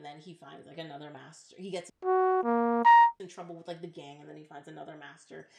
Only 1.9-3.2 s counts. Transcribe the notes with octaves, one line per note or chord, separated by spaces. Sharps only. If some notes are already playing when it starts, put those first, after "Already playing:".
F#4
A#3
A#5